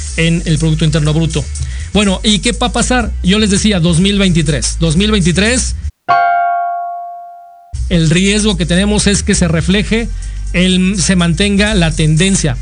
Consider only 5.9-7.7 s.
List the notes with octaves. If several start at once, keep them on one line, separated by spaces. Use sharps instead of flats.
F5 G5 C#6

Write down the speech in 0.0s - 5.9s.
en el Producto Interno Bruto. Bueno, ¿y qué va a pasar? Yo les decía 2023. 2023,